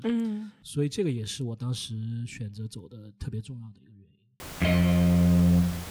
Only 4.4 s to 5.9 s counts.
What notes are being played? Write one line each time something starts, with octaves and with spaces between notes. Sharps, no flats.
F2 D#5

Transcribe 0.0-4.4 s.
嗯。所以这个也是我当时选择走的特别重要的一个原因。